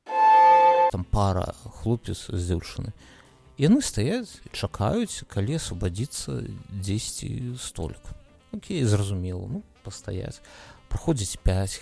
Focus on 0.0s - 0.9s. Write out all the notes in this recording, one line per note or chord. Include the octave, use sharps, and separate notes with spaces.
C5 A5